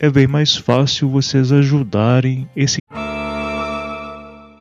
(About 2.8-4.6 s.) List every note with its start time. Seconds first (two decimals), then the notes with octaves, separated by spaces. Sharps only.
2.91 D2 A4 A#4 E5 D6 E6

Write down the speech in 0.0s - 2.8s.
é bem mais fácil vocês ajudarem esse